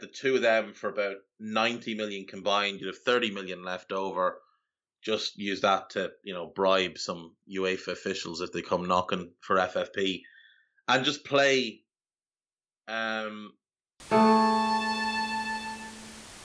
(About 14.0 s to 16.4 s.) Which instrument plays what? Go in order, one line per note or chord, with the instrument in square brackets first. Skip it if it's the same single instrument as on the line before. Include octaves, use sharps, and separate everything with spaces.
[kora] A3 G#4 F#5 [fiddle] A5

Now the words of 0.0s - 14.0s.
the two of them for about 90 million combined. You'd have 30 million left over. Just use that to, you know, bribe some UEFA officials if they come knocking for FFP and just play, um,